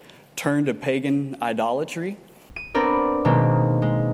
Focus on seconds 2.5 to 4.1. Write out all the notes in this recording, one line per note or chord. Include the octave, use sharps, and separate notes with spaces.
D#7
B3 C4 D4 A#4 D5
B2 D#3 G#3 A#3 C4
G#3